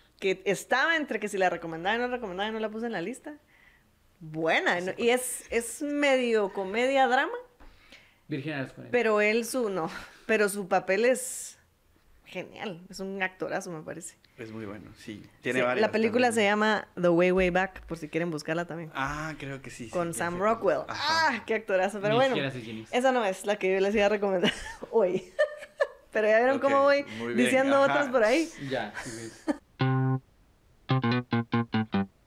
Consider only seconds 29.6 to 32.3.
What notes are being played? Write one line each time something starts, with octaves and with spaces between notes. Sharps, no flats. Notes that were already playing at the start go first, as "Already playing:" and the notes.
C3
C3
A#2
B2
A#2
A#2
A2
G2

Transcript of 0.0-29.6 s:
que estaba entre que si la recomendaba y no la recomendaba y no la puse en la lista. Buena. ¿no? Y es, es medio comedia drama, Virginia de los 40. pero él su no. Pero su papel es genial. Es un actorazo, me parece. Es muy bueno, sí. Tiene Sí, varias. la película se llama The Way Way Back, por si quieren buscarla también. Ah, creo que sí. con Sam. Rockwell. Ajá. ¡Ah! ¡Qué actorazo! Pero Ni bueno, es. esa no es la que yo les iba a recomendar hoy. Pero ya vieron cómo voy diciendo ajá. otras por ahí. Ya. sí, ves.